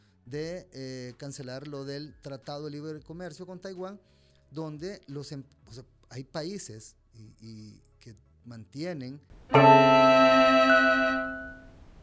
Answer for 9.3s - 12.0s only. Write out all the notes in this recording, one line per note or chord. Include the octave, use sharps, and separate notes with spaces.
C#3 C4 A4 E5 A5
F#6